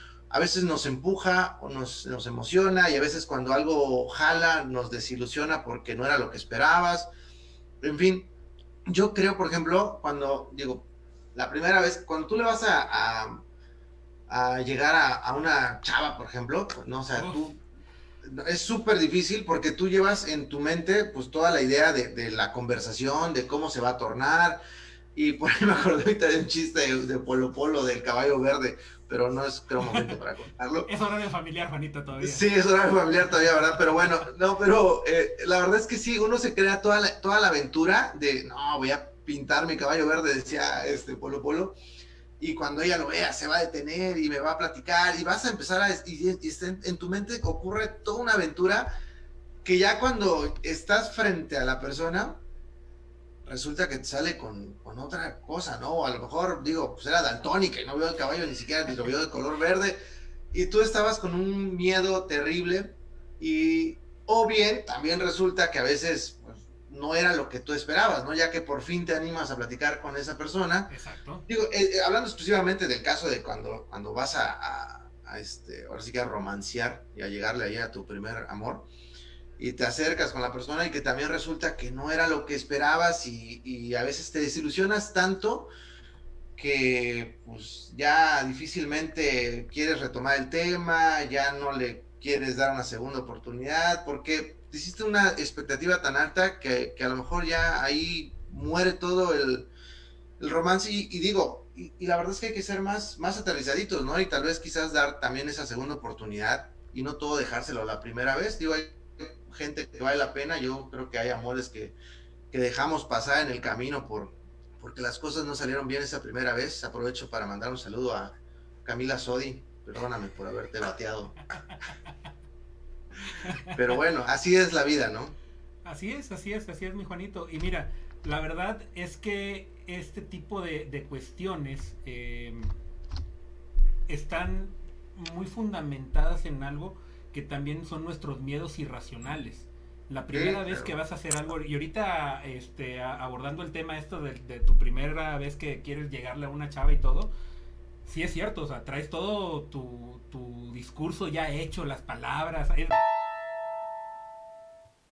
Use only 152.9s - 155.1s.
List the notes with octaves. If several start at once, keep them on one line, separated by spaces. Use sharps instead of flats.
E5 A5 A#5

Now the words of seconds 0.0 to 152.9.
a veces nos empuja o nos, nos, emociona y a veces cuando algo jala nos desilusiona porque no era lo que esperabas. En fin, yo creo, por ejemplo, cuando digo, la primera vez, cuando tú le vas a a llegar a, una chava, por ejemplo, no, o sea, tú es súper difícil porque tú llevas en tu mente pues toda la idea de, la conversación, de cómo se va a tornar. Y por ahí me acordé ahorita de un chiste de, Polo Polo del caballo verde, pero no es creo momento para contarlo. Es horario familiar, Juanita, todavía. Sí, es horario familiar todavía, ¿verdad? Pero bueno, no, pero eh, la verdad es que sí, uno se crea toda la, toda la aventura de, no, voy a pintar mi caballo verde, decía este Polo Polo y cuando ella lo vea se va a detener y me va a platicar y vas a empezar a... y, en, tu mente ocurre toda una aventura que ya cuando estás frente a la persona resulta que te sale con, otra cosa, ¿no? A lo mejor digo, pues era daltónica y no veo el caballo ni siquiera ni lo veo de color verde y tú estabas con un miedo terrible y o bien también resulta que a veces pues, no era lo que tú esperabas, ¿no? Ya que por fin te animas a platicar con esa persona. Exacto. Digo, eh, eh, hablando exclusivamente del caso de cuando, cuando vas a, este, ahora sí que a romancear y a llegarle ahí a tu primer amor y te acercas con la persona y que también resulta que no era lo que esperabas y, a veces te desilusionas tanto que pues ya difícilmente quieres retomar el tema, ya no le quieres dar una segunda oportunidad, porque hiciste una expectativa tan alta que, a lo mejor ya ahí muere todo el, romance y, digo, y, la verdad es que hay que ser más, más aterrizaditos, ¿no? Y tal vez quizás dar también esa segunda oportunidad y no todo dejárselo la primera vez. Digo, hay gente que vale la pena, yo creo que hay amores que, que dejamos pasar en el camino por, porque las cosas no salieron bien esa primera vez. Aprovecho para mandar un saludo a Camila Sodi, perdóname por haberte bateado. Pero bueno, así es la vida, ¿no? Así es, así es, así es, mi Juanito. Y mira, la verdad es que este tipo de, cuestiones em, están muy fundamentadas en algo que también son nuestros miedos irracionales. La primera vez que vas a hacer algo, y ahorita este, abordando el tema esto de, de, tu primera vez que quieres llegarle a una chava y todo, sí es cierto, o sea, traes todo tu, tu discurso ya hecho, las palabras, es